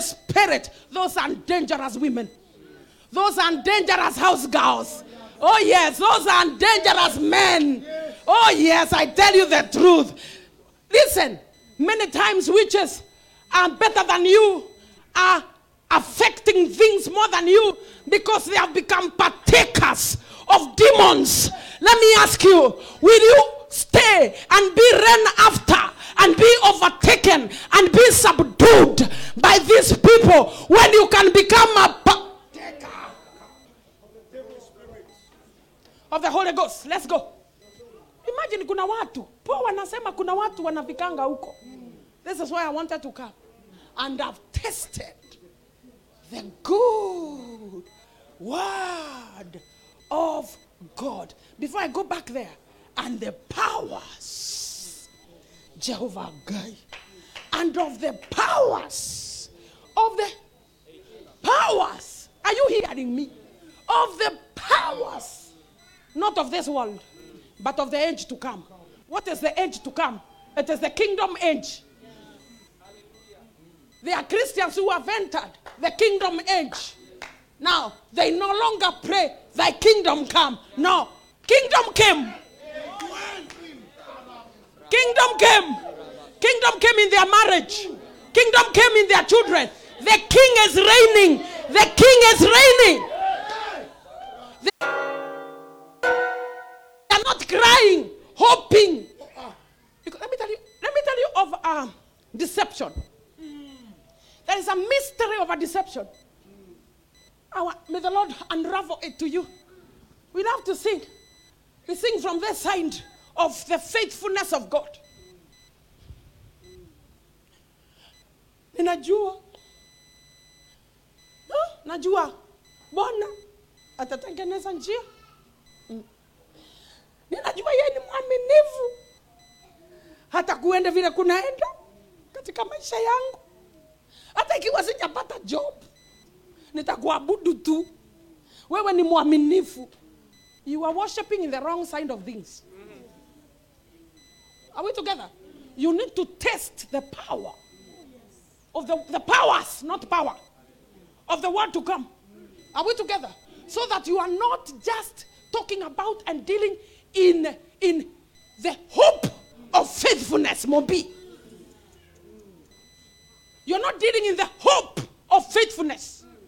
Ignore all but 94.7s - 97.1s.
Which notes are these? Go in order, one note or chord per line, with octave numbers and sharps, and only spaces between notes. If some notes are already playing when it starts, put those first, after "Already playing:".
D#3 E3 C#4 G4
B4 F5 F#5 A#5